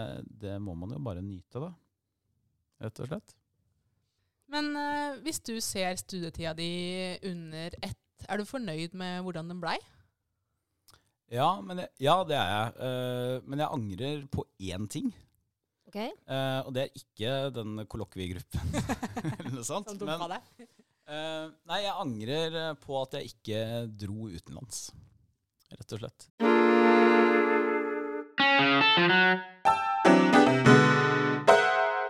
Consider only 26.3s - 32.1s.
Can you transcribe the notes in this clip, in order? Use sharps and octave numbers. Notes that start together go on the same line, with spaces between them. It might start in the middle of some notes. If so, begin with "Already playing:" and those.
A#3 D4 F4 G#4 A4
C#4
C#3
A4
F3
F#3
G5 A5 E6
E3 F#3 C4 D4
B3 D4 G4 G#4
C3
B2 D3 G#3 B3
G#4 A#4 C5 E5 F#5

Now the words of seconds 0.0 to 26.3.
det må man jo bare nyte, da. Rett og slett. Men uh, hvis du ser studietida di under ett, er du fornøyd med hvordan den blei? Ja, ja, det er jeg. Uh, men jeg angrer på én ting. Okay. Uh, og det er ikke den kollokviegruppen eller noe sånt. Som dumpa det? Uh, nei, jeg angrer på at jeg ikke dro utenlands, rett og slett.